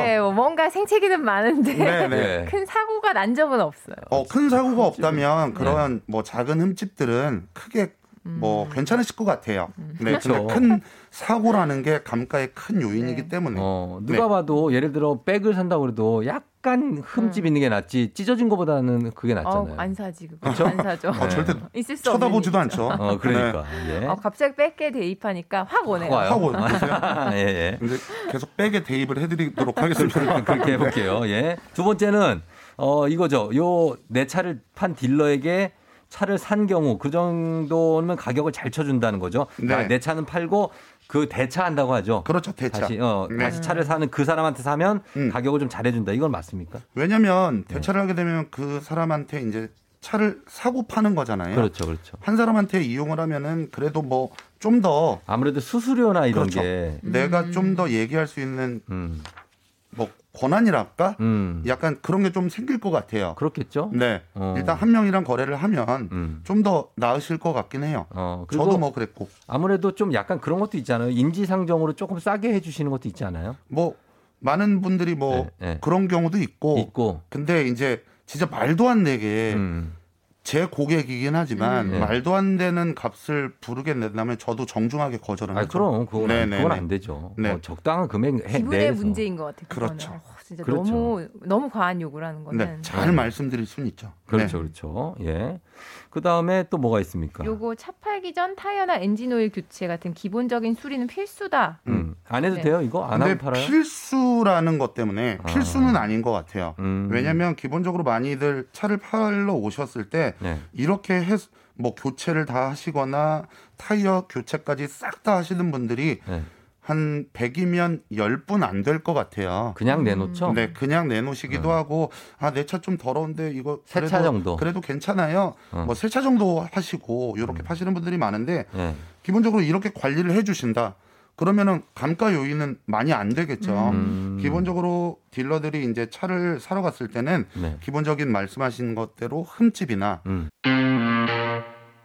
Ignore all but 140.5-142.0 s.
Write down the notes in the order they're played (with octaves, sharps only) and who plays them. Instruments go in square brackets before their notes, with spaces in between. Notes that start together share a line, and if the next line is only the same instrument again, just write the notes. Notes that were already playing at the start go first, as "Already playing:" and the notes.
[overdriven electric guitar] C3
A#2
A#2